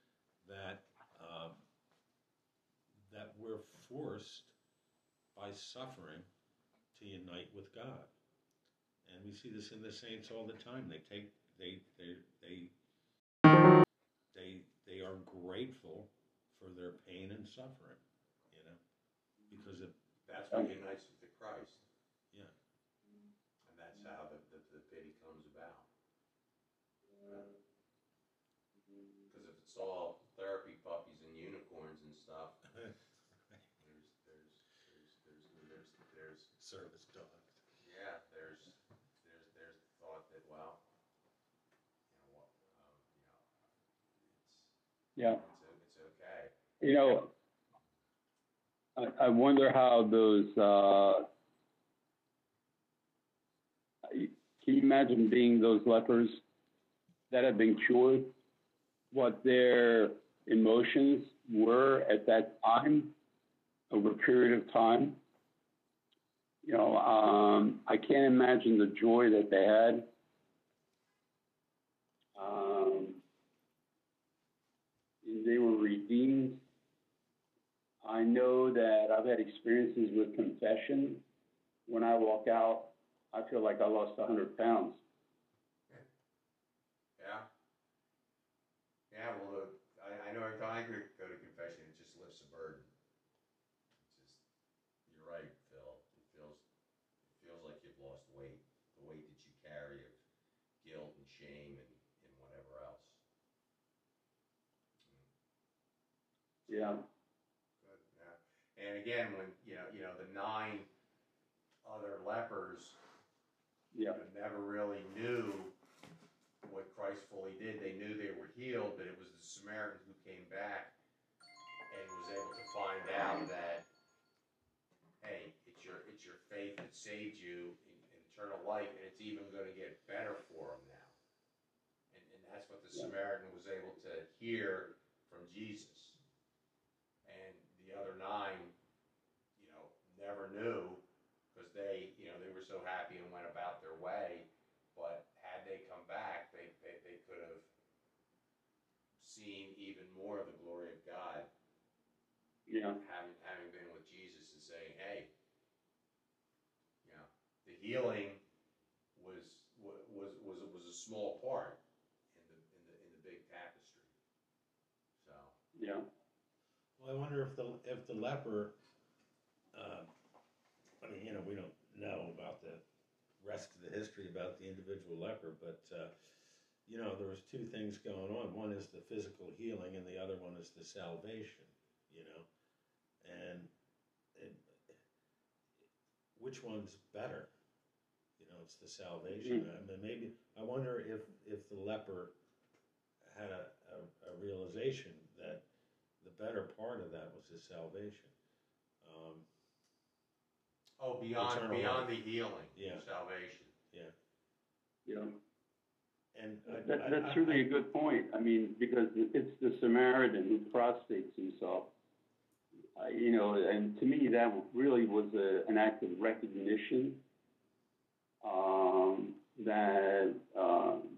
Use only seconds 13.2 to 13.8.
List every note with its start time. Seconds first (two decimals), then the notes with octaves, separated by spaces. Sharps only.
13.44 D#3
13.53 F3
13.64 F#3